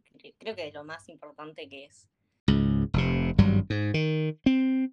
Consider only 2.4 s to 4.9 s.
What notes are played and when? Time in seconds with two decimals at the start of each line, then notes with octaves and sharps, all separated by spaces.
2.48 C#2 G#2
2.94 F1 C3
3.38 G#1 G2 F#3 G3
3.70 G#2
3.94 D#3
4.46 C4